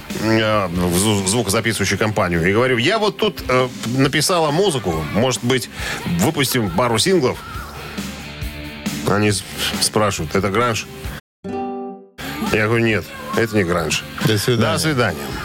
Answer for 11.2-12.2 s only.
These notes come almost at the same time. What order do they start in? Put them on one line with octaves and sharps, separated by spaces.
G3 B3 G4